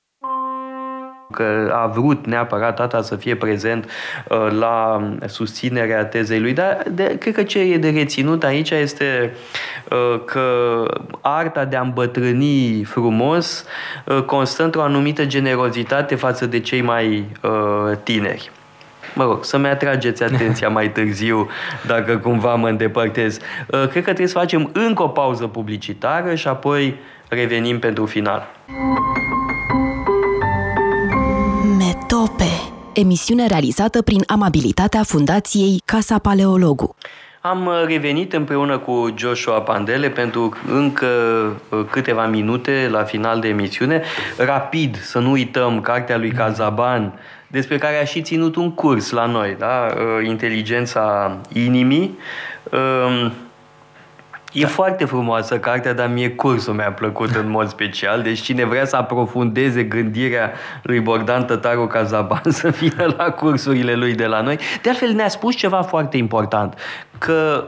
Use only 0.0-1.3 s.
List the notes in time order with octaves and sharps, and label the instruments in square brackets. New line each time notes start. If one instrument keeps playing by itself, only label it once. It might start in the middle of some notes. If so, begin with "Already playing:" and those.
[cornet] C4 [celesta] C6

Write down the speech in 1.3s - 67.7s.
că a vrut neapărat tata să fie prezent uh, la susținerea tezei lui, dar de, cred că ce e de reținut aici este uh, că arta de a îmbătrâni frumos uh, constă într-o anumită generozitate față de cei mai uh, tineri. Mă rog, să-mi atrageți atenția mai târziu dacă cumva mă îndepărtez. Uh, Cred că trebuie să facem încă o pauză publicitară și apoi revenim pentru final. Metope. Emisiune realizată prin amabilitatea Fundației Casa Paleologu. Am uh, revenit împreună cu Joshua Pandele pentru încă uh, câteva minute la final de emisiune. Rapid, să nu uităm cartea lui Cazaban, despre care a și ținut un curs la noi, da? Uh, Inteligența inimii. Um, E da. foarte frumoasă cartea, dar mie cursul mi-a plăcut în mod special. Deci cine vrea să aprofundeze gândirea lui Bogdan Tătaru Cazaban să vină la cursurile lui de la noi. De altfel ne-a spus ceva foarte important, că